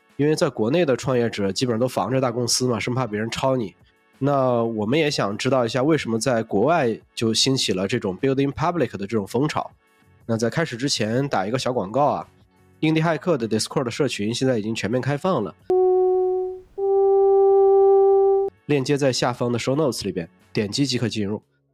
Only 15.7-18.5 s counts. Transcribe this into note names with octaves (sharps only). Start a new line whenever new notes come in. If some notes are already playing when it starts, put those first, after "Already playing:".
Already playing: F#4
G4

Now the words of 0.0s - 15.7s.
因为在国内的创业者基本上都防着大公司嘛，生怕别人抄你。那我们也想知道一下，为什么在国外就兴起了这种 building public 的这种风潮？那在开始之前打一个小广告啊，印地骇客的 Discord 社群现在已经全面开放了，